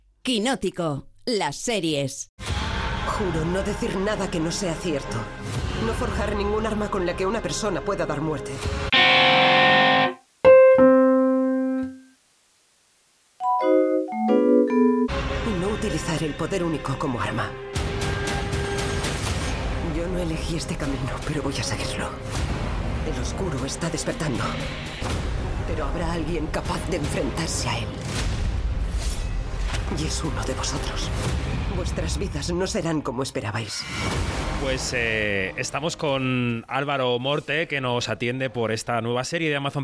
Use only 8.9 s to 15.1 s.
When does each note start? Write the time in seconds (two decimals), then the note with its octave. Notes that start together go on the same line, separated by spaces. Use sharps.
8.94 C4 F#4
10.45 C5
10.78 C4
13.40 F#5 B5
13.59 D#4 F#4 C5 D#5
14.08 A3 F#5
14.28 B3 D4 F4 G#4 B4 C#5
14.68 B3 G#4 A4